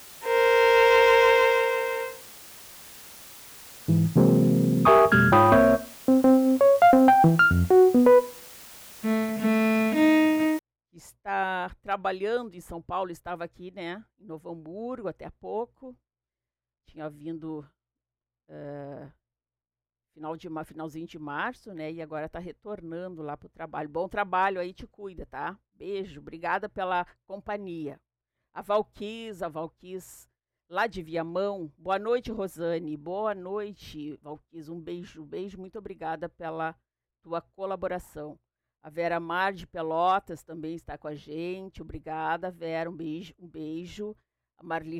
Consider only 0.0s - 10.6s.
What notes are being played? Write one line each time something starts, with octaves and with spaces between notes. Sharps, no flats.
A#4 C5
G#2 E3
C3 E3 F#3 G#3 A#3 C4
G4 A#4 E5 G#5 C#6 D#6
F2 B2 G3 A3 F6 G#6
G#2 F4 C#5 G5 B5 D#6
C2 A#3 C4 C#5 E5 G6
C4
C4
C#5
F5
C4
G5
E3
F6
F2
F#4
B3
B4
A3
A3
D#4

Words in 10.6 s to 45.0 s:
que está trabalhando em São Paulo, estava aqui, né, em Novo Hamburgo até há pouco. Tinha vindo uh, final de, finalzinho de março, né, e agora está retornando lá para o trabalho. Bom trabalho aí, te cuida, tá? Beijo, obrigada pela companhia. A Valquis, a Valquis lá de Viamão. Boa noite, Rosane. Boa noite, Valquis. Um beijo, um beijo. Muito obrigada pela tua colaboração. A Vera Mar de Pelotas também está com a gente. Obrigada, Vera. Um beijo. Um beijo. A Marli